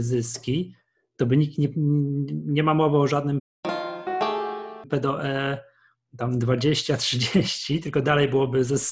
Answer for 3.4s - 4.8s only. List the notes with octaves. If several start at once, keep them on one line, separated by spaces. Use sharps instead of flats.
D#3 F3 F4
F#4
A3 G4 G#4